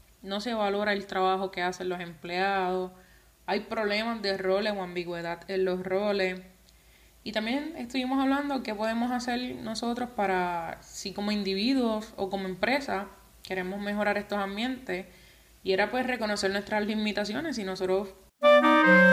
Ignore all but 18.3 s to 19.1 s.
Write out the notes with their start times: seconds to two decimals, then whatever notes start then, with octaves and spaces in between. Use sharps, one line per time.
18.42 B3 D5
18.63 D#4 D5
18.84 F#3 C5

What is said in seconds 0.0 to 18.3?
no se valora el trabajo que hacen los empleados, hay problemas de roles o ambigüedad en los roles. Y también estuvimos hablando qué podemos hacer nosotros para, si como individuos o como empresa queremos mejorar estos ambientes, y era pues reconocer nuestras limitaciones. Y nosotros